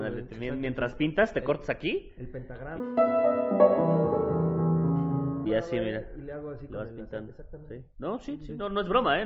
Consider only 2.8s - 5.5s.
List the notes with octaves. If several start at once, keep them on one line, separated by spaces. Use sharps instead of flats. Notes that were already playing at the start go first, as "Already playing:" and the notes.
Already playing: B3
B3 E5
B3 D#5
G3
C#5
E3 B4
A#4
E2
A4
E2
E2
C#3
C#3